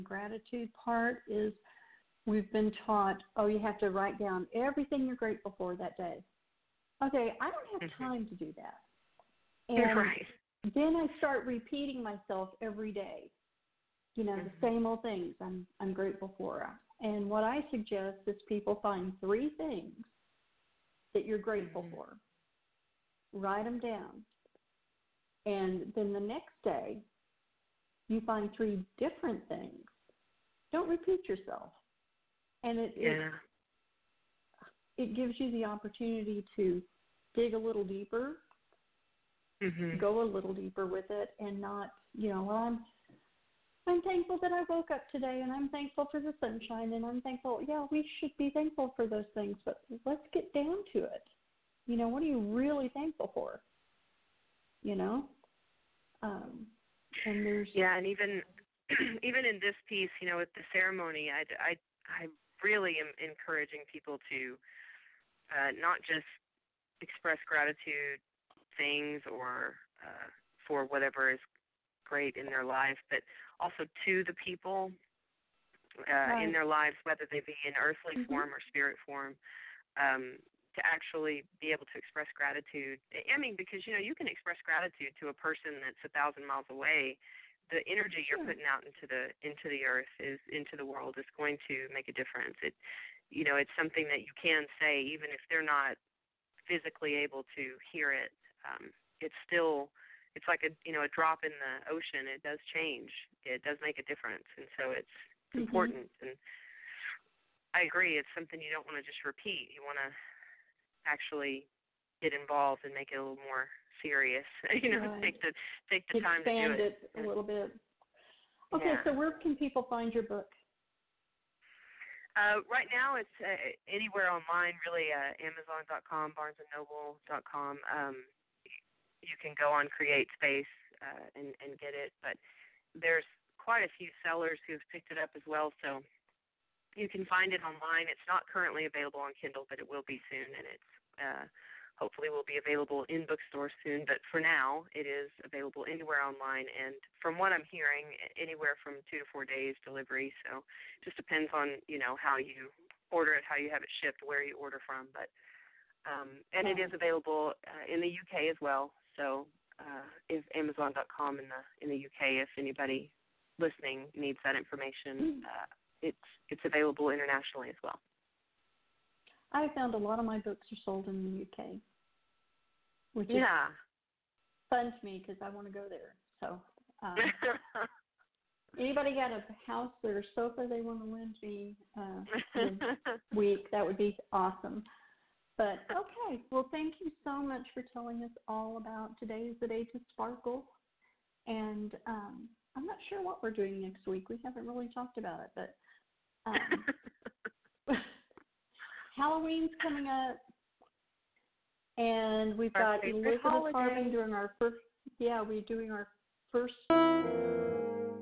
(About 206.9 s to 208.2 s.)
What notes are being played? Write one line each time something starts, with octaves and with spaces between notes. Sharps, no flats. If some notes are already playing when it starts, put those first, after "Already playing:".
Already playing: F2 E4
E3 A#3
G#2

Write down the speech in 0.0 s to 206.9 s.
gratitude part is we've been taught, oh, you have to write down everything you're grateful for that day. Okay, I don't have mm-hmm. time to do that. And right. then I start repeating myself every day. You know, mm-hmm. the same old things I'm I'm grateful for. And what I suggest is people find three things that you're grateful mm-hmm. for. Write them down. And then the next day, you find three different things. Don't repeat yourself. And it, yeah. it, it gives you the opportunity to dig a little deeper mm-hmm. go a little deeper with it and not, you know, well, I'm I'm thankful that I woke up today and I'm thankful for the sunshine and I'm thankful. Yeah, we should be thankful for those things, but let's get down to it. You know, what are you really thankful for? You know? Um and there's Yeah, and even even in this piece, you know, with the ceremony, I I I really am encouraging people to uh not just express gratitude things or uh, for whatever is great in their life, but also to the people uh, right. in their lives, whether they be in earthly mm-hmm. form or spirit form, um, to actually be able to express gratitude. I mean, because you know you can express gratitude to a person that's a thousand miles away. The energy you're putting out into the into the earth is into the world is going to make a difference. It, you know, it's something that you can say even if they're not physically able to hear it um, it's still it's like a you know a drop in the ocean. It does change. It does make a difference, and so it's mm-hmm. important. And I agree. It's something you don't want to just repeat. You want to actually get involved and make it a little more serious. you know, right. take the take the Expand time to do it. it a little bit. Okay, yeah. so where can people find your book? Uh, right now, it's uh, anywhere online, really. Uh, Amazon.com, BarnesandNoble.com. Um, you can go on CreateSpace uh, and, and get it. But there's quite a few sellers who've picked it up as well, so you can find it online. It's not currently available on Kindle, but it will be soon, and it's uh, hopefully will be available in bookstores soon. But for now, it is available anywhere online, and from what I'm hearing, anywhere from two to four days delivery. So it just depends on you know how you order it, how you have it shipped, where you order from, but um, and it is available uh, in the UK as well. So uh, is Amazon.com in the in the UK if anybody listening needs that information. Mm. Uh, it's it's available internationally as well. I found a lot of my books are sold in the UK, which yeah. is fun to me because I want to go there. So, um, anybody got a house or a sofa they want to lend me uh, week? That would be awesome. But okay, well, thank you so much for telling us all about today is the day to sparkle, and um, I'm not sure what we're doing next week. We haven't really talked about it, but um, Halloween's coming up, and we've got Elizabeth Harbin doing our first. Yeah, we're doing our first